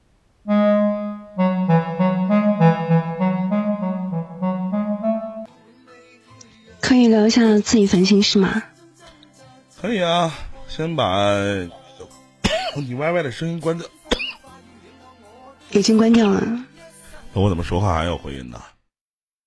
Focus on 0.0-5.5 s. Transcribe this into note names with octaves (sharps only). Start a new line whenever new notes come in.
G#3
F#3
E3
F#3
G#3
E3
E3
F#3
G#3
F#3
E3
F#3
G#3
A3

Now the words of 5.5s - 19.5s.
可以聊一下自己烦心事吗？可以啊，先把你歪歪的声音关掉。已经关掉了，那我怎么说话还有回音呢？